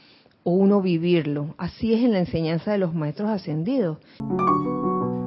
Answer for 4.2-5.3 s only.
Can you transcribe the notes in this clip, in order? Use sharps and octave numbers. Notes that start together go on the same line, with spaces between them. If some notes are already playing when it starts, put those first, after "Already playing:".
Already playing: C#3 A3
F#3
D6
D3 C#6
B3
F#3
B2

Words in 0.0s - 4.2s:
o uno vivirlo. Así es en la enseñanza de los maestros ascendidos.